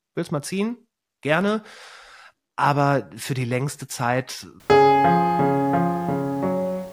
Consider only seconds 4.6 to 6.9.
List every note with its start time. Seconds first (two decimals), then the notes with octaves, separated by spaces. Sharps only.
4.70 C#3 G#4
5.04 F3
5.39 C#3
5.73 F3
6.08 C#3
6.43 F#3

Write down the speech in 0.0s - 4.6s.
willst mal ziehen? Gerne aber für die längste Zeit